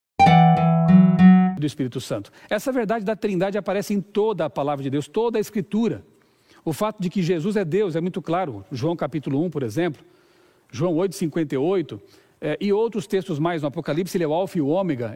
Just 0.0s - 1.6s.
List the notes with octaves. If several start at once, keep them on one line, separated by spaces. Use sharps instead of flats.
G5
E3 D5 F#5
E3
F#3
F#3